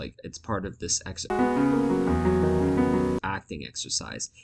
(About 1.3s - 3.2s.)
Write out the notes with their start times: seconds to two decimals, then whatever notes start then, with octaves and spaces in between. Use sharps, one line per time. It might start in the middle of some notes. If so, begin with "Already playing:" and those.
Already playing: G#3 F#4
1.39 B3
1.56 C#3
1.72 A#3
1.90 F#3
2.07 E2
2.25 F#3
2.43 D#3
2.60 C#3
2.77 B3
2.93 F#3